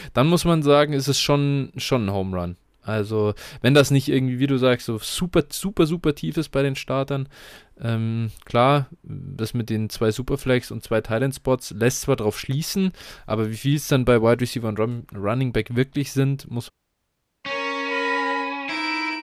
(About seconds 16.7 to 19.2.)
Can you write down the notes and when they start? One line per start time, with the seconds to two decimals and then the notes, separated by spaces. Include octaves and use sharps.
17.46 C#4 A#4 C#5
17.90 A#4 B5
18.69 D#4 E4 D7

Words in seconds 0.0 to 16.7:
dann muss man sagen, ist es schon, schon ein Home Run. Also, wenn das nicht irgendwie, wie du sagst, so super, super, super tief ist bei den Startern, ähm, klar, das mit den zwei Superflex und zwei Thailand-Spots lässt zwar darauf schließen, aber wie viel es dann bei Wide Receiver und Run Running Back wirklich sind, muss